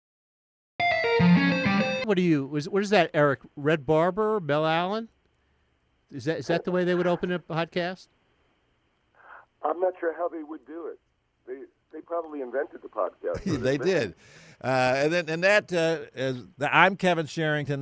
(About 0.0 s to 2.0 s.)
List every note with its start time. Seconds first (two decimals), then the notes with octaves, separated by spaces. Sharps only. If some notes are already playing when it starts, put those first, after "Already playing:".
0.80 F5
0.92 E5
1.04 A#4
1.20 F3
1.37 C#4
1.52 C5
1.66 G3
1.81 C5